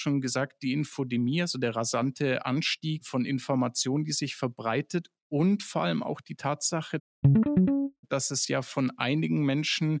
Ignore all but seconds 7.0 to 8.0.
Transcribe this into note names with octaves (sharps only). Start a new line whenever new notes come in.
C#3
A3
D4
F#3
C#4